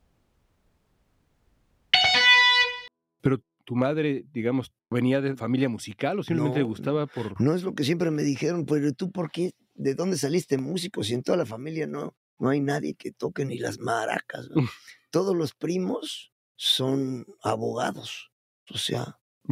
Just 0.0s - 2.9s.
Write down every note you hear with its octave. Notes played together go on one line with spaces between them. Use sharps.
F#5
F#5
B4